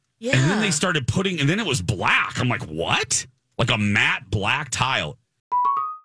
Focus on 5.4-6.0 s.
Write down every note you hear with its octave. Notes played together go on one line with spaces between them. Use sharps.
B5
C#6
D#6